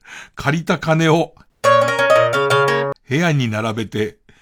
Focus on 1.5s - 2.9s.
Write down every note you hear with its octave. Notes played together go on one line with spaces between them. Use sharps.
A#2 C#5
C#4
A#4
C#4
D#5
A#2
C#3 F5
C#3 F5
A#3 C#5